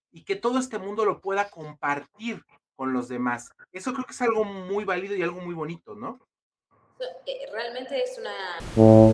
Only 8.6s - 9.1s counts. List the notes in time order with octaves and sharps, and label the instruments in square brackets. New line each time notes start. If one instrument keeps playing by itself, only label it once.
[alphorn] A2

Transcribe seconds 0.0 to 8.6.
y que todo este mundo lo pueda compartir con los demás. Eso creo que es algo muy válido y algo muy bonito, ¿no? Eh, realmente es una,